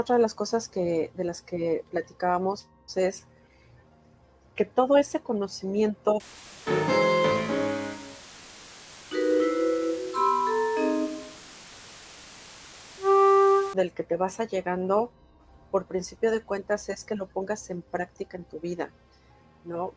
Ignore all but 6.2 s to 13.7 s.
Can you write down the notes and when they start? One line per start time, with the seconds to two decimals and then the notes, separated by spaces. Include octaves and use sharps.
6.67 G#1 F#3 A4 A#4
6.88 E3 F#3 G#3 C5
7.21 A1 A3
7.48 G#2 G#3 C#4
9.11 D#4 F#4 G4 A#4 B4
9.40 E4 F#4 B4 C5
10.13 B3 G4 B5 C6 E6
10.47 A4 A#5
10.76 C4 D#4 G#4 D#5
13.00 G4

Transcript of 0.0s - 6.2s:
otra de las cosas que, de las que platicábamos es que todo ese conocimiento